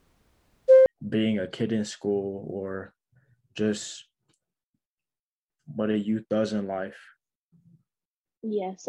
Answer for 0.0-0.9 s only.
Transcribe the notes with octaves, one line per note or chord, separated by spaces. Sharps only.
C5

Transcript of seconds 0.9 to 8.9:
being a kid in school or just what a youth does in life. Yes,